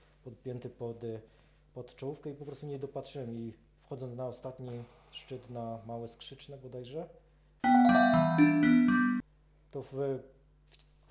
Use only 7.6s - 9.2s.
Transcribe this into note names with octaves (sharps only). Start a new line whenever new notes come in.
B3 G5
F#5
G3 F5
E5 F#5
E3
D4
B3
G3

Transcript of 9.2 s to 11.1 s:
to w, w